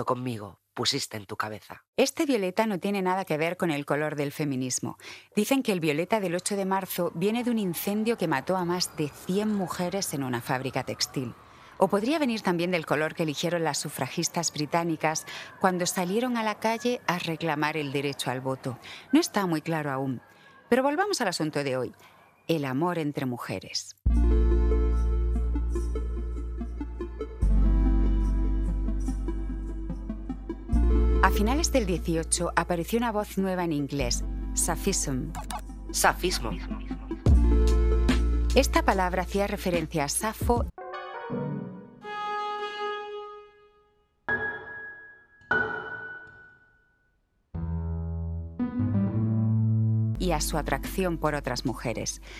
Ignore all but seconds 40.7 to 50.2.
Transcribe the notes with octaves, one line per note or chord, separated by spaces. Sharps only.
F#4 C5
D5 G5 C#6 D#6 F#6 G#6
A#4 B4
B2 D3 F#3 G#3 B3
G#4
G#4
G#6
F#6
E2
B3
G#2
G3
A2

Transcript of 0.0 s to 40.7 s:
conmigo, pusiste en tu cabeza. Este violeta no tiene nada que ver con el color del feminismo. Dicen que el violeta del 8 de marzo viene de un incendio que mató a más de 100 mujeres en una fábrica textil. O podría venir también del color que eligieron las sufragistas británicas cuando salieron a la calle a reclamar el derecho al voto. No está muy claro aún. Pero volvamos al asunto de hoy, el amor entre mujeres. A finales del 18 apareció una voz nueva en inglés, Safism. Safismo. Esta palabra hacía referencia a Safo